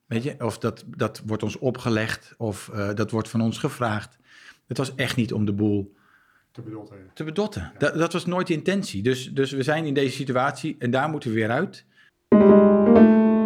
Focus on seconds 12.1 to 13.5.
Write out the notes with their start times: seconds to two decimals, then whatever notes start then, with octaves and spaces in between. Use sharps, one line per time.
12.32 G#3
12.40 G3
12.49 G#3
12.86 A#3
12.95 A3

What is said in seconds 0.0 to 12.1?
Weet je, of dat, dat wordt ons opgelegd, of uh, dat wordt van ons gevraagd. Het was echt niet om de boel te bedotten. Te bedotten. Ja. Dat, dat was nooit de intentie. Dus, dus we zijn in deze situatie en daar moeten we weer uit.